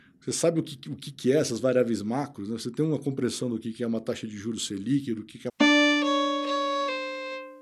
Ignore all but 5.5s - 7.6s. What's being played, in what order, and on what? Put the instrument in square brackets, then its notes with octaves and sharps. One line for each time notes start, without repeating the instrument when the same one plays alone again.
[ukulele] D4 [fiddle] D5
[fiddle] C#5
C#5
C5